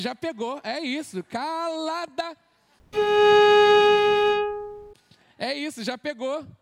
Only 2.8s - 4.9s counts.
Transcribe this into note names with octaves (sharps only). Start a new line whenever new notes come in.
G#4